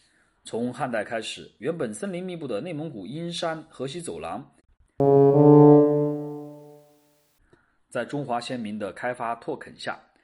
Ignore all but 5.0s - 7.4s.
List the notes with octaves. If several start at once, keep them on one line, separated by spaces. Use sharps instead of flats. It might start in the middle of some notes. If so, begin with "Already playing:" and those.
Already playing: C#3
D3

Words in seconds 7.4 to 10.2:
在中华先民的开发拓垦下，